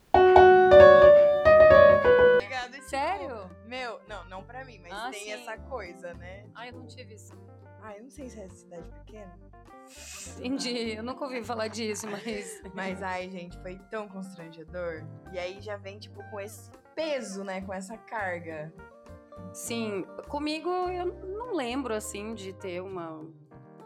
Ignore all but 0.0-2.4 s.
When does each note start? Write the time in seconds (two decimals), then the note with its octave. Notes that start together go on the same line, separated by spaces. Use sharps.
0.14 F#4
0.36 F#4
0.71 D5
0.80 C#5
1.02 D5
1.45 D#5
1.60 D#5
1.71 C#5
1.75 D5
1.90 C#5
2.05 B4
2.19 B4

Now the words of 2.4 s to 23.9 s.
ligado? Tipo, Sério? Meu, não, não pra mim, mas Ah, tem sim. essa coisa, né? Ai, eu não tive isso. Ah, eu não sei se é cidade pequena. Entendi. Eu nunca ouvi falar disso, mas. Mas, ai, gente, foi tão constrangedor. E aí já vem, tipo, com esse peso, né? Com essa carga. Sim, comigo eu não lembro assim de ter uma